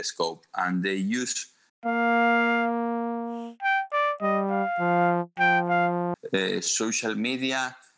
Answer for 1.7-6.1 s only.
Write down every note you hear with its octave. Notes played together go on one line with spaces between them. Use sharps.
A#3 F5
G5
D5
G3 D#5
F5
F3
F3 G5
F5